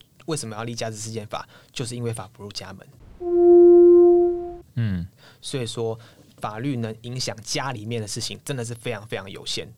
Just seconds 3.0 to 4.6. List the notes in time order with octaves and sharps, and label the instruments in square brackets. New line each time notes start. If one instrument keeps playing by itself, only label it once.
[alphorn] F4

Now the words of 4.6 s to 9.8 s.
嗯，所以说法律能影响家里面的事情，真的是非常非常有限。